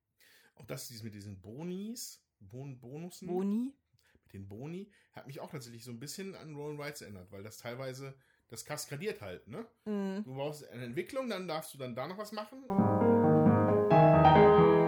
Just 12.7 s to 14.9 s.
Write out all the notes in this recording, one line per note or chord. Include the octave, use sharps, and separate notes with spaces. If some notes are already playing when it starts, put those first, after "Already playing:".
Already playing: G3
G#2
A#3
D#3
G#2
G#3
D#3 E5 G#5
E2
G5 A#5
G#3
E3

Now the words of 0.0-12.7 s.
Auch das dies mit diesen Bonis, Bon Bonussen, Boni? mit den Boni, hat mich auch tatsächlich so ein bisschen an Roll Rights erinnert, weil das teilweise, das kaskadiert halt, ne? Mhm. Du brauchst eine Entwicklung, dann darfst du dann da noch was machen,